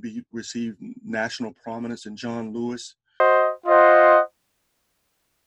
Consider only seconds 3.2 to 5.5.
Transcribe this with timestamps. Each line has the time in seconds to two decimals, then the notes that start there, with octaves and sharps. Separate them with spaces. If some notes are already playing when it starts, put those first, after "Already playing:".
Already playing: F#4 C5 D#5
3.66 F4 C5 D#5 F#5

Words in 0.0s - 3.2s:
be, received national prominence, and John Lewis,